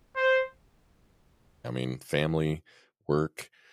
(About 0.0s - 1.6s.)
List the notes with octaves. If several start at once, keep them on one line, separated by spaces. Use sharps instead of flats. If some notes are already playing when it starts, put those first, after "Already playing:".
C5